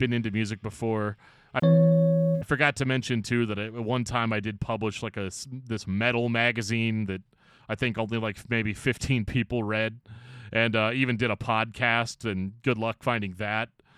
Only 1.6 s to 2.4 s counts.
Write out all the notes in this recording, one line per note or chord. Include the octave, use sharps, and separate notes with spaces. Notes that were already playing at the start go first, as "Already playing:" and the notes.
E3 C4 C#5